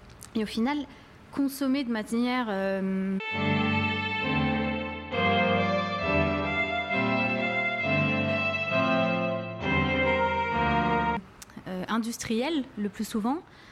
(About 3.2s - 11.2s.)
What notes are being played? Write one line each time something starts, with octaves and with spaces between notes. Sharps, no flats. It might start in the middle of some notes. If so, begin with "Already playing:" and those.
Already playing: A4
G2 D3 A3 D4
E2 D3 A3 C4
G2 F3 A#3 C5
D5
E2 D3 G3 D4 E5
F5
A#2 G3 C4 E5
F5
G2 D3 A3 C4 E5
E5
A2 F3 C4 E5
E2 D3 G3 C4 C5
A#4
D2 D3 F3 A#3